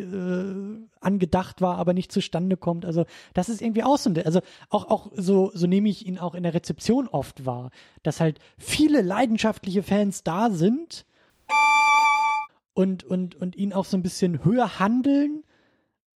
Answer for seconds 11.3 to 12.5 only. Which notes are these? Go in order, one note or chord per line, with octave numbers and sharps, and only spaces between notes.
A5 D6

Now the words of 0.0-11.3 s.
äh, angedacht war, aber nicht zustande kommt. Also das ist irgendwie so, also auch auch so so nehme ich ihn auch in der Rezeption oft wahr, dass halt viele leidenschaftliche Fans da sind,